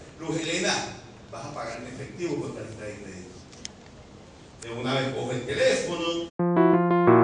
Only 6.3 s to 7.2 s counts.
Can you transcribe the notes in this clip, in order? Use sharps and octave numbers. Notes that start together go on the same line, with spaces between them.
F3
E4 F#4
F3 F4
F4
A#2 E4 F#4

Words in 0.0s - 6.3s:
Luz Helena, vas a pagar en efectivo con tarjeta de crédito. De una vez cojo el teléfono,